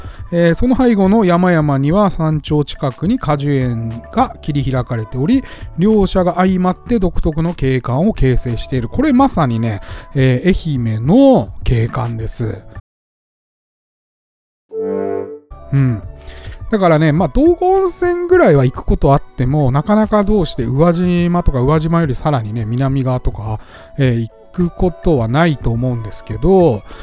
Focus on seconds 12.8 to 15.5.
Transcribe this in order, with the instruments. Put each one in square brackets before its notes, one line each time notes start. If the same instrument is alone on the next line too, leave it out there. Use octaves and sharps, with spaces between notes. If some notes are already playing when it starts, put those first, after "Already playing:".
[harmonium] G2 [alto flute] A4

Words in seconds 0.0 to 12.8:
えーその背後の山々には山頂近くに果樹園が切り開かれており、両者が相まって独特の景観を形成している。これまさにね、えー愛媛の景観です。